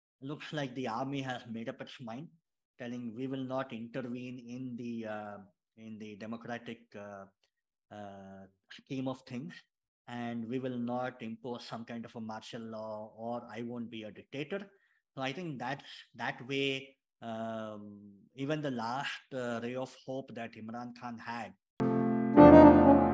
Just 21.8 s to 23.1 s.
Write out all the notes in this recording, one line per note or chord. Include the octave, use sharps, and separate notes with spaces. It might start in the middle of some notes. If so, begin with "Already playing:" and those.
Already playing: C3 F3 A3
E2 C3 F3 A3 C4 D4
D#4
D4
C#4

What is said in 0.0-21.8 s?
looks like the army has made up its mind, telling we will not intervene in the in the democratic scheme of things, and we will not impose some kind of a martial law or I won't be a dictator. So I think that that way, um, even the last uh, ray of hope that Imran Khan had,